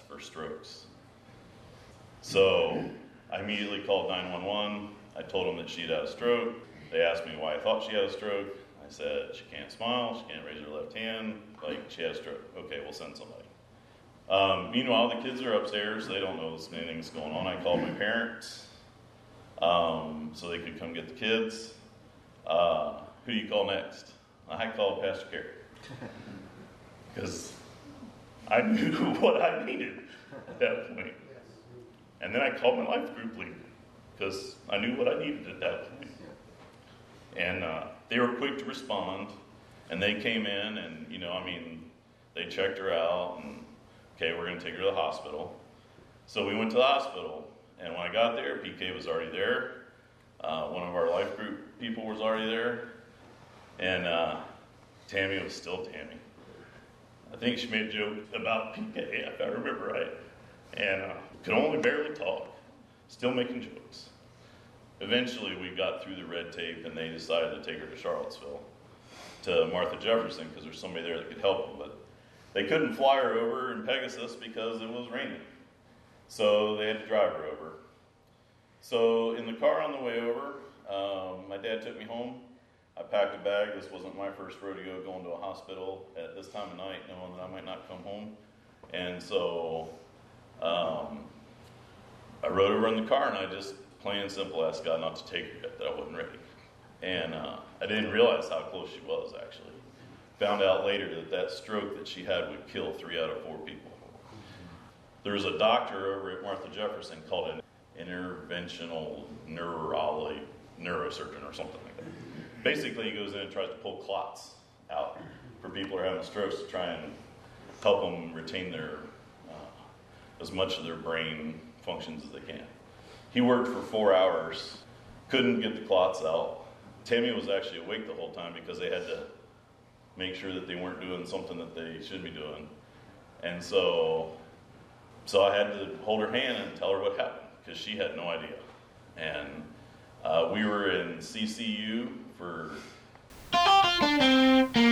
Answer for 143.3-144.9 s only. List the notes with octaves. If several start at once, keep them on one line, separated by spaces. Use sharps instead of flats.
F4
G4
F4
D4
C4
A#3